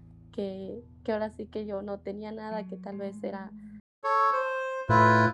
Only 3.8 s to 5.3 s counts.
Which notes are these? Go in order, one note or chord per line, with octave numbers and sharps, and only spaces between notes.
A4 C#5
C5
A2 E4 F4 B4